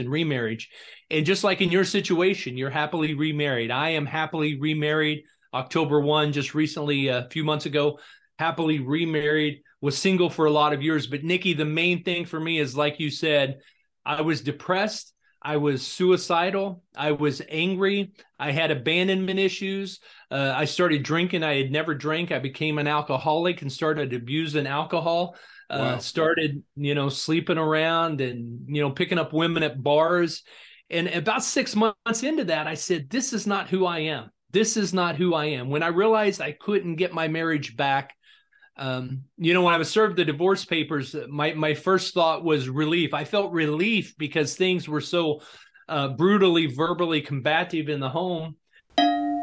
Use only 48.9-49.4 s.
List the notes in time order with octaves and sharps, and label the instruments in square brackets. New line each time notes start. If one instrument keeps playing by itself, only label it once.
[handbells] D4 F5